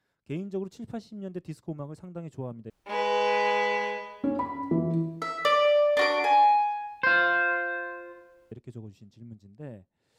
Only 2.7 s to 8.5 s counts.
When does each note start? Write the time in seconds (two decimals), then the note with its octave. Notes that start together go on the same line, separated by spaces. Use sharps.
2.87 G#3 B4
4.24 C#4
4.39 B5
4.71 E3
5.22 E5
5.45 D5
5.97 D4 F#4 D6
6.24 G#5
7.03 F4 C5